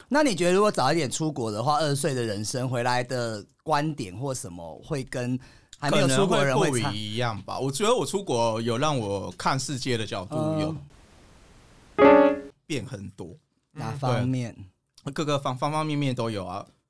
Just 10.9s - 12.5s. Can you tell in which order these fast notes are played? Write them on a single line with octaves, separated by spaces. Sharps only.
G#4 C#4 D4